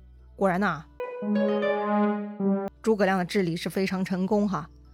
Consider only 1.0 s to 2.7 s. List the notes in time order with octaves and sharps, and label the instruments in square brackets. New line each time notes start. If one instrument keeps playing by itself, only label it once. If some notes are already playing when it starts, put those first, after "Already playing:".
Already playing: [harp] B4
[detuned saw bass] G#3
[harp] C#5
D#5
D5
[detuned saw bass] G3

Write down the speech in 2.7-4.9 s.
诸葛亮的治理是非常成功哈。